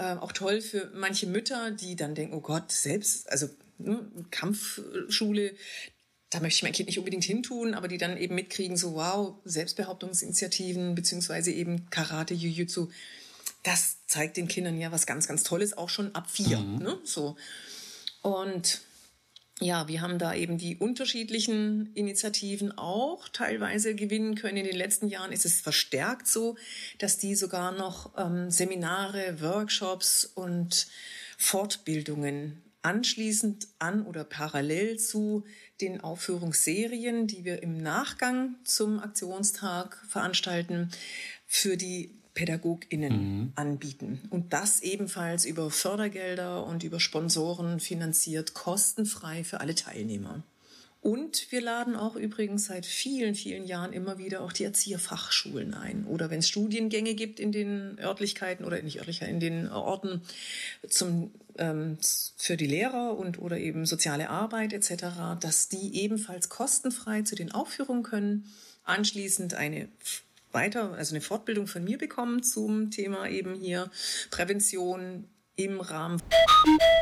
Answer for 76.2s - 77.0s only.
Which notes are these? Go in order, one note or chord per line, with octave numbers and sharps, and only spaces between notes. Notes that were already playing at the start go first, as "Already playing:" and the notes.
E5
D#6
D#4
E5